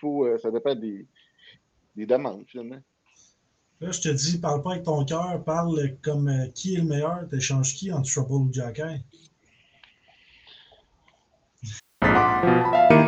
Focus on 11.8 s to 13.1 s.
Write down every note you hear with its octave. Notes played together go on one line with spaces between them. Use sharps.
A#1 F2 G#2 D#6 A6 B6
F#5 C6 D6
B2 F3
A5 B5
E5 F5
D#3 A#3 E4 G4 C#7 D#7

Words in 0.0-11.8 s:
faut. euh, ça dépend des, des demandes, finalement. Là, je te dis, parle pas avec ton cœur, parle comme euh, qui est le meilleur. T'échanges qui entre Trouble ou Jacky?